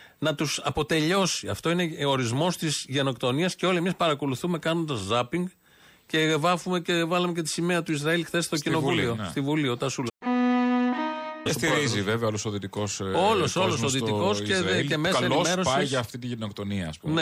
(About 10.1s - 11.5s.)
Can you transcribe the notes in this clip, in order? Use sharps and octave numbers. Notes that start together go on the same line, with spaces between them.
B3
D#4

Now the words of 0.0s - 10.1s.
να τους αποτελειώσει. Αυτό είναι ο ορισμός της γενοκτονίας και όλοι εμείς παρακολουθούμε κάνοντας ζάπινγκ και βάφουμε και βάλαμε και τη σημαία του Ισραήλ χθες στο Στη κοινοβούλιο. Βουλή, ναι. Στη Βουλή, ο Τασούλα.